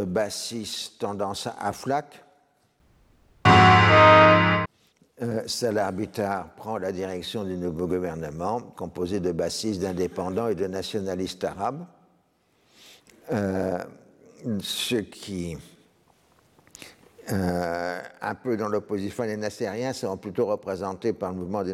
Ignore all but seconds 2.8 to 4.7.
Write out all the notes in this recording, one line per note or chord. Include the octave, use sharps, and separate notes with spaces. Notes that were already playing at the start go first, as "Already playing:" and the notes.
F2 G#2 F#4
D#4 A#4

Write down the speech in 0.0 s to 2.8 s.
bassiste, tendance à flac.